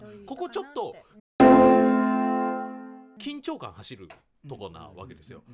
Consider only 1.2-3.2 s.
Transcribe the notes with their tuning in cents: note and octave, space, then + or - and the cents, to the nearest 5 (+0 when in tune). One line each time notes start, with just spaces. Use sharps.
A3 -25 C4 -15 F4 +0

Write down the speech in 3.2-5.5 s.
緊張感走るとこなわけですよ。